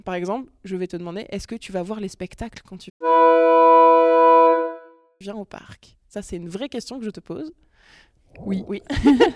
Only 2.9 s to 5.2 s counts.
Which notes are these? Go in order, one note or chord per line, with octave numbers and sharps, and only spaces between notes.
E4 B4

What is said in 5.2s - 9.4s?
viens au parc? Ça, c'est une vraie question que je te pose. Oui. Oui.